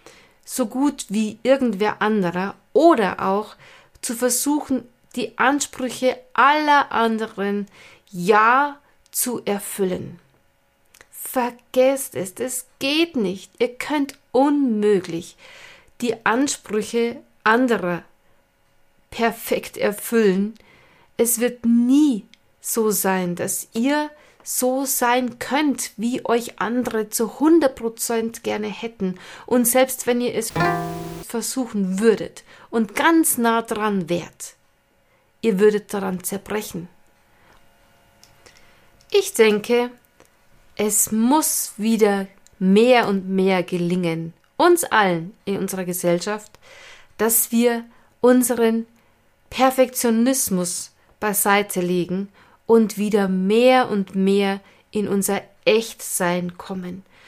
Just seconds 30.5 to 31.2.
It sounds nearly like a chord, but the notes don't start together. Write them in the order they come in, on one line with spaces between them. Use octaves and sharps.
E3 F4 G4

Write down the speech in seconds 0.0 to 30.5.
So gut wie irgendwer anderer oder auch zu versuchen, die Ansprüche aller anderen ja zu erfüllen. Vergesst es, es geht nicht. Ihr könnt unmöglich die Ansprüche anderer perfekt erfüllen. Es wird nie so sein, dass ihr so sein könnt, wie euch andere zu 100% gerne hätten und selbst wenn ihr es